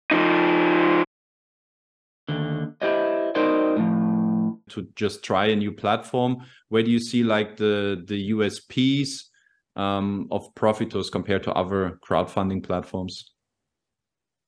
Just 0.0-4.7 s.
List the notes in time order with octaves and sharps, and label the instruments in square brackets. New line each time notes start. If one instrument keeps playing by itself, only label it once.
[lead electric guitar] F3 D#4
[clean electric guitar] D#2 D3
E4 G4 C5 C#5 D#5
D#4 F#4 A#4 C5 D5 D#5
A2 F3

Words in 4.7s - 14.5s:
to just try a new platform. Where do you see like the, the USPs um, of profitus compared to other crowdfunding platforms?